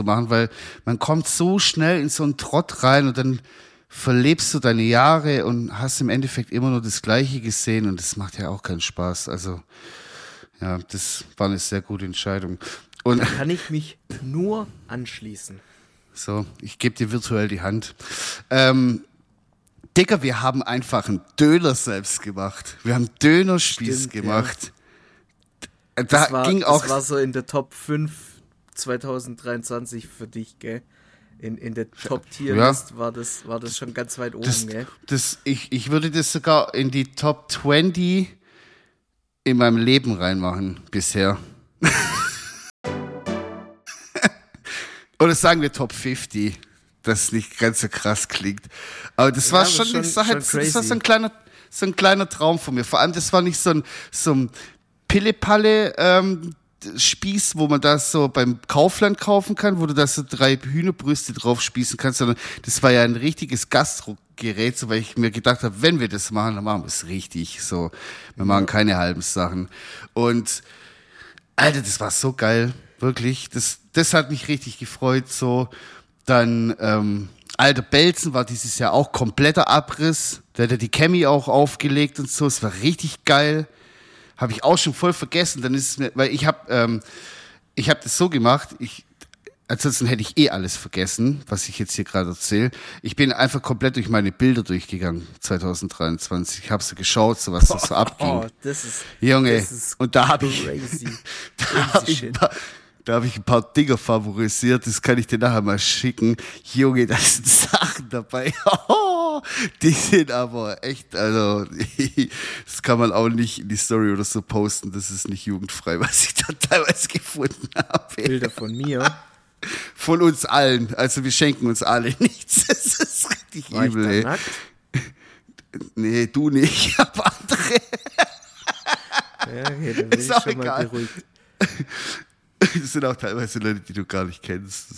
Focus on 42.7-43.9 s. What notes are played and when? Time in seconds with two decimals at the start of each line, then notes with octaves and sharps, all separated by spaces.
42.84 F#2 D3 G3 B3 B4
43.26 F#2 F#3 A3 E4 D5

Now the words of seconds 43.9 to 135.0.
Oder sagen wir Top 50 das nicht ganz so krass klingt. Aber das war schon, schon, das war halt, das war so ein kleiner, so ein kleiner Traum von mir. Vor allem, das war nicht so ein, so ein Pillepalle, ähm, Spieß, wo man das so beim Kaufland kaufen kann, wo du da so drei Hühnerbrüste drauf spießen kannst, sondern das war ja ein richtiges Gastrogerät, so weil ich mir gedacht habe, wenn wir das machen, dann machen wir es richtig. So, wir machen keine halben Sachen. Und Alter, das war so geil, wirklich. Das, das hat mich richtig gefreut. So, dann ähm, Alter Belzen war dieses Jahr auch kompletter Abriss. Der hat die Chemie auch aufgelegt und so. Es war richtig geil. Habe ich auch schon voll vergessen. Dann ist es mir, weil ich habe ähm, ich habe das so gemacht. Ich ansonsten hätte ich eh alles vergessen, was ich jetzt hier gerade erzähle. Ich bin einfach komplett durch meine Bilder durchgegangen 2023. Ich habe so geschaut, so was das so abging. Oh, das ist Junge. Das ist und da habe ich da habe ich, da habe ich ein paar Dinger favorisiert, das kann ich dir nachher mal schicken. Junge, da sind Sachen dabei. die sind aber echt, also, das kann man auch nicht in die Story oder so posten. Das ist nicht jugendfrei, was ich da teilweise gefunden habe. Bilder von mir. Von uns allen. Also wir schenken uns alle nichts. Das ist richtig War übel, ey. Nackt? Nee, du nicht, aber andere. Ja, okay, dann bin ist ich schon egal. mal beruhigt. Das sind auch teilweise Leute, die du gar nicht kennst.